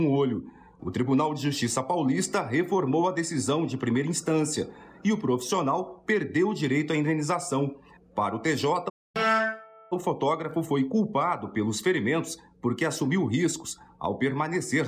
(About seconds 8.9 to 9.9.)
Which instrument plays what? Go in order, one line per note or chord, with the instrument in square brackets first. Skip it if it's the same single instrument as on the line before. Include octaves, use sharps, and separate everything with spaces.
[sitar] A3